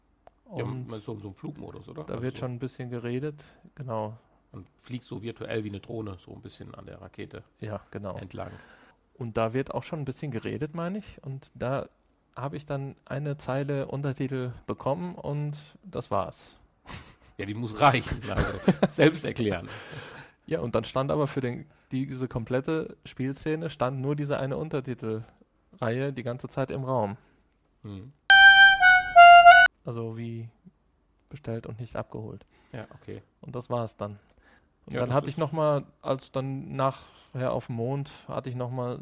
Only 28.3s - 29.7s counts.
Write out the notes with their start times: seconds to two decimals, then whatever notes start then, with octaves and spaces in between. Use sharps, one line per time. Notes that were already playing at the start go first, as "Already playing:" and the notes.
Already playing: G5
28.80 F#5
29.15 F5
29.44 F5
29.51 F#5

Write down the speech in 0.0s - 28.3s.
Ja, Und so, so im Flugmodus, oder? da Also wird so. schon ein bisschen geredet. Genau, Man fliegt so virtuell wie eine Drohne, so ein bisschen an der Rakete ja, genau. entlang. Und da wird auch schon ein bisschen geredet, meine ich. Und da habe ich dann eine Zeile Untertitel bekommen und das war's. Ja, die muss reichen, also selbst erklären. Ja, und dann stand aber für den, diese komplette Spielszene stand nur diese eine Untertitelreihe die ganze Zeit im Raum. Hm.